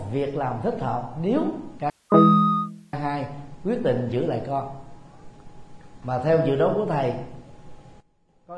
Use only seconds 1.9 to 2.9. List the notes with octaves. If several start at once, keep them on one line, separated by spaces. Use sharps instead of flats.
E3 G#3 D#6